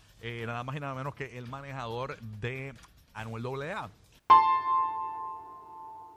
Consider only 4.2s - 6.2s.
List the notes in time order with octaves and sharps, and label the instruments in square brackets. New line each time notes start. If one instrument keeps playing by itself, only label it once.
[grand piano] A5 C6